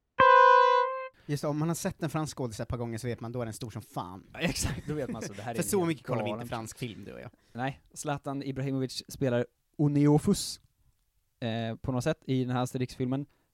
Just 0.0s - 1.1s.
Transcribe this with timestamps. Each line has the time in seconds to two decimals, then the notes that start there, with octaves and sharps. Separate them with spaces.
0.20 B4 C5